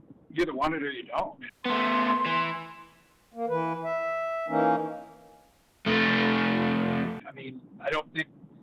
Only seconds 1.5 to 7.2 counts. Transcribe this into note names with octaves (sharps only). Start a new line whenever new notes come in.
A3 B3 C6
E3
A#3
E3 B4
E5
E3 A#3 C#4 D#4
F2 A3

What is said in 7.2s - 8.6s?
I mean, I don't think